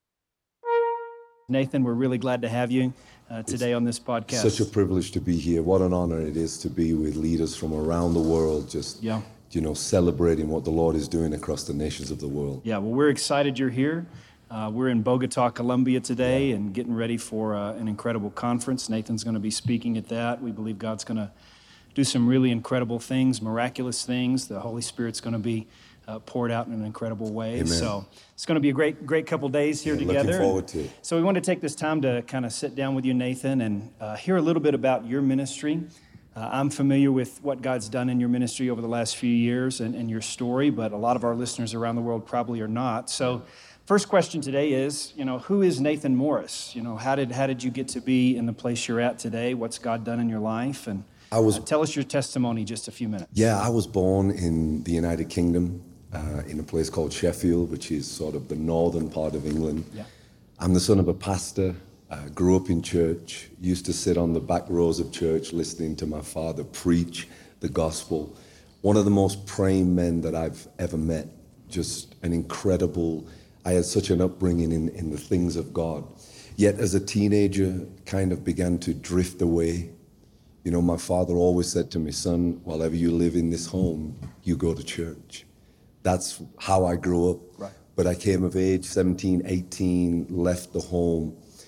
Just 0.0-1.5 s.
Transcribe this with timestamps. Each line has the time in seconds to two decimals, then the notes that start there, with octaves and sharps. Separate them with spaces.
0.66 A#4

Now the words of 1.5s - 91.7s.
Nathan, we're really glad to have you uh, today on this podcast. Such a privilege to be here. What an honor it is to be with leaders from around the world, just Yeah. you know, celebrating what the Lord is doing across the nations of the world. Yeah, well, we're excited you're here. Uh, we're in Bogota, Colombia today and getting ready for uh, an incredible conference. Nathan's going to be speaking at that. We believe God's going to do some really incredible things, miraculous things. The Holy Spirit's going to be uh, poured out in an incredible way. Amen. So it's going to be a great, great couple days here Yeah, looking together. forward to it. So we want to take this time to kind of sit down with you, Nathan, and uh, hear a little bit about your ministry. Uh, I'm familiar with what God's done in your ministry over the last few years and, and your story, but a lot of our listeners around the world probably are not. So, first question today is, you know, who is Nathan Morris? You know, how did how did you get to be in the place you're at today? What's God done in your life? And I was- uh, tell us your testimony just a few minutes. Yeah, I was born in the United Kingdom, uh, in a place called Sheffield, which is sort of the northern part of England. Yeah. I'm the son of a pastor. Uh, grew up in church. Used to sit on the back rows of church listening to my father preach the gospel. One of the most praying men that I've ever met. Just an incredible. I had such an upbringing in, in the things of God. Yet as a teenager, kind of began to drift away you know, my father always said to me, son, wherever you live in this home, you go to church. That's how I grew up. Right. But I came of age, 17, 18, left the home,